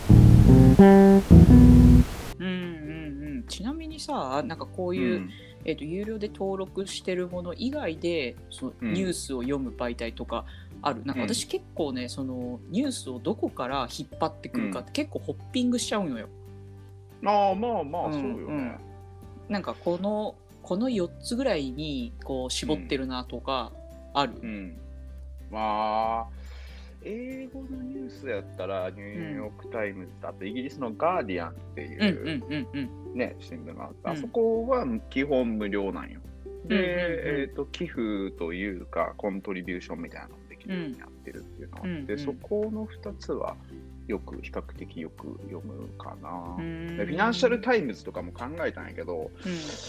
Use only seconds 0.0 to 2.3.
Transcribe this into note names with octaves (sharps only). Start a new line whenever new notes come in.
D#1 A#1 G#2
A#1 C3
G3
A1 E2 E3 F#3
A#1 D#2 B3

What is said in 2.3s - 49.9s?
うんうんうんちなみにさなんかこういう、ん。えー、と有料で登録してるもの以外でそのうん。ニュースを読む媒体とかある、なんかうん。私結構ねそのニュースをどこから引っ張ってくるかって結構ホッピングしちゃうのよ。ああまあまあうん。そうよね。なんかこのこの4つぐらいにこう絞ってるなとか ある？うん。まあ英語のニュースやったらニューヨーク・タイムズだとイギリスのガーディアンっていうね、新聞があって、うん。あそこは基本無料なんよ。で、えー、と寄付というかコントリビューションみたいなのもできるようになってるっていうのがあって、うんうんそこの2つは よく比較的よく読むかな。フィナンシャル・タイムズとかも考えたんやけど、